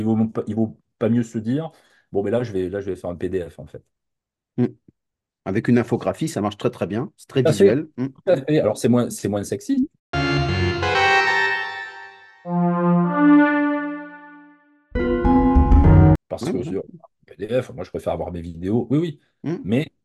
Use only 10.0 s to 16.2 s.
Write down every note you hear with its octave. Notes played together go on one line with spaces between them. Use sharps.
D2 C#3 F4 F5
F#2 F4
G#4 B4 C5 F#5
G4 G5 A#5 C#6 E6
A5 A#5
F3
D4
B3 F4 B4
C4 G#5 C6
D2
C#4
F#2 D#3 F#3